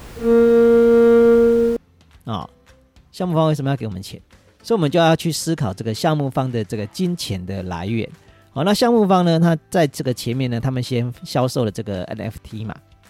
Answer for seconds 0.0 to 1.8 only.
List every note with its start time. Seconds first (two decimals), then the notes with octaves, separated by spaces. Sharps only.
0.18 A#3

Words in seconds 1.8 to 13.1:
啊，项目方为什么要给我们钱？所以我们就要去思考这个项目方的这个金钱的来源。好，那项目方呢？他在这个前面呢，他们先销售了这个 NFT 嘛，